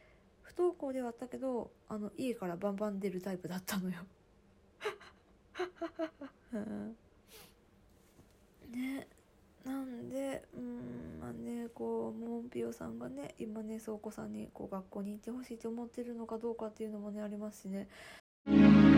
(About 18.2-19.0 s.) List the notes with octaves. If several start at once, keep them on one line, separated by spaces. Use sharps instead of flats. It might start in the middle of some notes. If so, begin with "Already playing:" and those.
D#2 D#3 G#3 C#4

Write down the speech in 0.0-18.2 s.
不登校ではあったけどあの家からバンバン出るタイプだったのよ。ね。なんでうん。まあねこうモンピオさんがね今ね倉庫さんにこう学校に行ってほしいと思ってるのかどうかっていうのもねありますしね